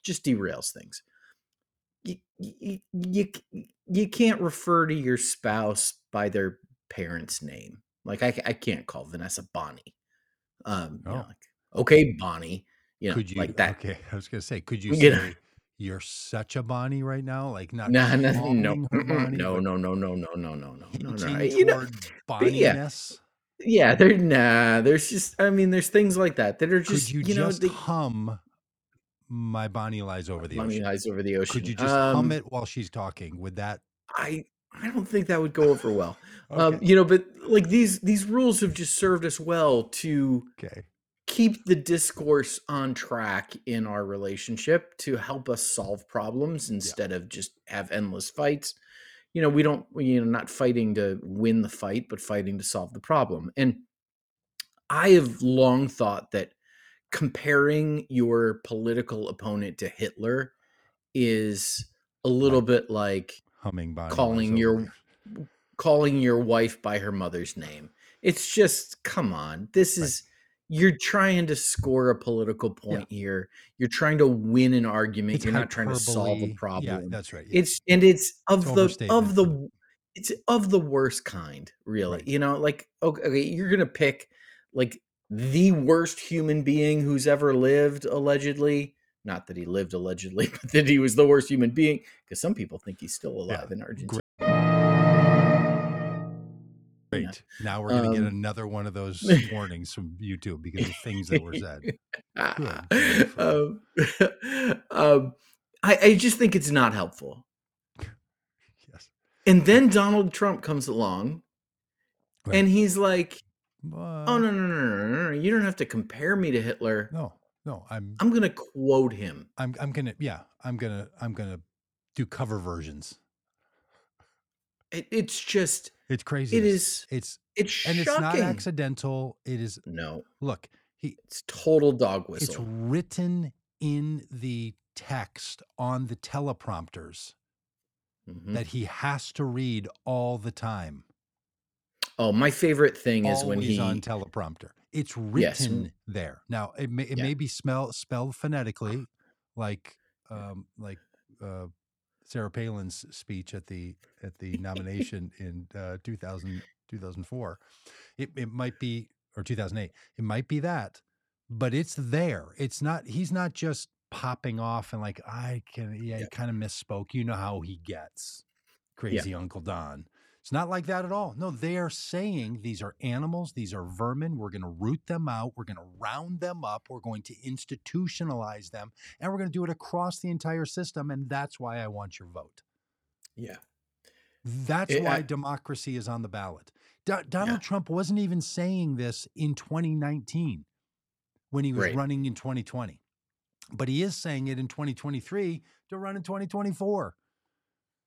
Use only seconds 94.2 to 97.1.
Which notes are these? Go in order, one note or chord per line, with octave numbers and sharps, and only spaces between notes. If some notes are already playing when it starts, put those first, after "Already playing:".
A#2 D3 E3 D#5